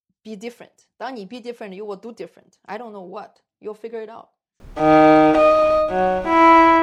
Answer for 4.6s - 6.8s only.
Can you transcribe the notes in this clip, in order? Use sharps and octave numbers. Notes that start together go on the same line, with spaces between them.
D#3
D#5
F#3
E4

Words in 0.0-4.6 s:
be different。当你 be different，you will do different。I don't know what，you'll figure it out。